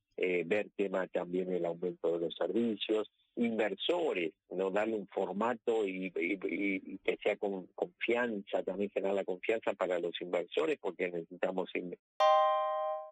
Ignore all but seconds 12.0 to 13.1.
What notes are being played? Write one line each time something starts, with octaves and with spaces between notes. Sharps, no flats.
D#5 G5 C6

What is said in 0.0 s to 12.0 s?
eh, ver tema también el aumento de los servicios, inversores, no darle un formato y, que sea con confianza, también generar la confianza para los inversores, porque necesitamos